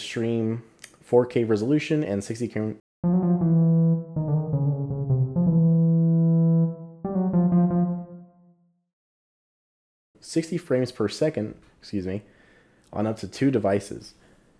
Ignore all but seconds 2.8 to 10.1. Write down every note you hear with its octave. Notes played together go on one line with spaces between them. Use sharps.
F3
F#3
F3
E3
D#3
D3
D#3
C#3
D3
C#3
C#3
C3
F3
E3
G3
F#3
F3
F3
F3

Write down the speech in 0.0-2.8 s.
stream 4K resolution and 60,